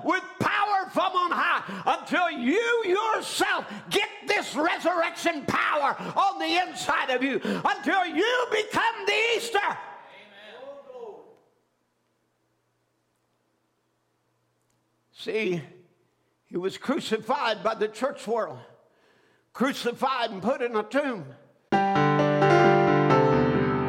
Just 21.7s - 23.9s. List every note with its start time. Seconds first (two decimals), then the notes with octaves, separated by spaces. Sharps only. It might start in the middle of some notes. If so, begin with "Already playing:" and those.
21.72 G3 G4
21.95 D3
22.19 D4
22.42 D3 G4
22.50 F4
22.59 G4
22.64 G3
22.87 D3
23.10 C3 A4
23.32 E2
23.55 G3